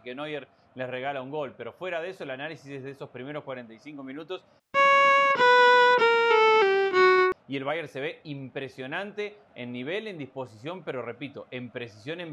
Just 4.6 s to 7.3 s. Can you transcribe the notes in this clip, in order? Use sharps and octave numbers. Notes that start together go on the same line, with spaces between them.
C#5
B4
A#4
A4
G4
F#4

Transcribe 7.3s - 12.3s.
y el Bayern se ve impresionante en nivel, en disposición, pero repito, en precisión, en